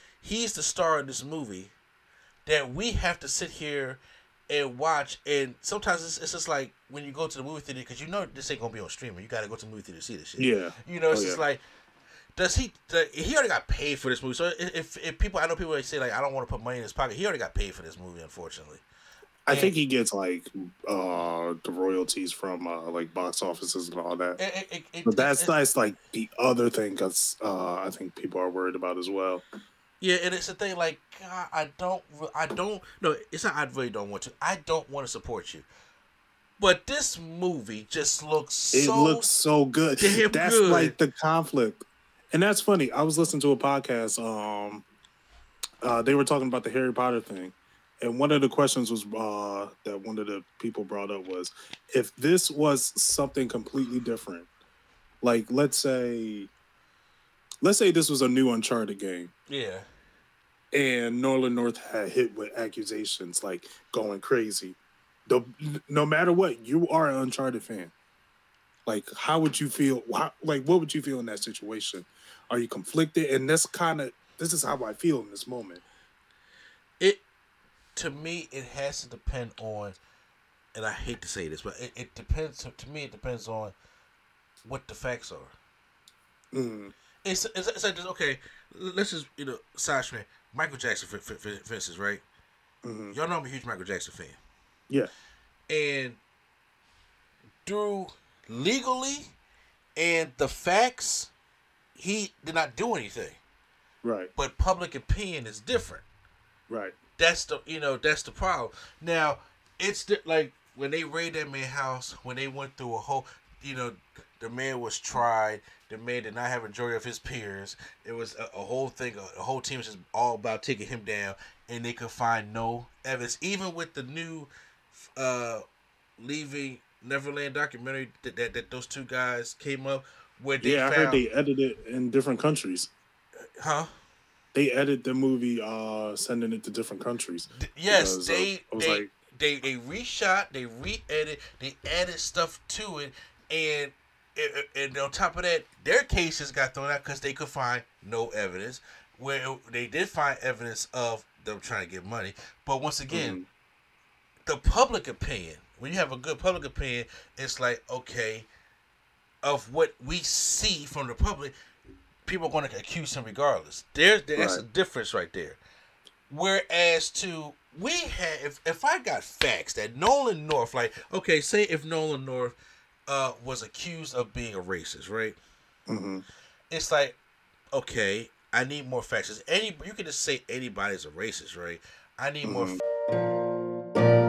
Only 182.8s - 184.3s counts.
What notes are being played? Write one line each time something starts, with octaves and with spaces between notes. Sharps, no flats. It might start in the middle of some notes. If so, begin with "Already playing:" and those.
Already playing: A#4 D5
A#2 F3
A#2 F3 A#4 D5